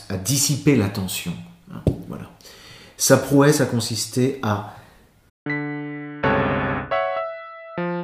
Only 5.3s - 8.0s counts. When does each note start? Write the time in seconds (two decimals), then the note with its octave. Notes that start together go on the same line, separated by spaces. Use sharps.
5.46 D3 B6
6.23 G1 C#2 C3 A4 C#5 F#6
6.91 C#5 E5 F#5
7.16 E5
7.77 F3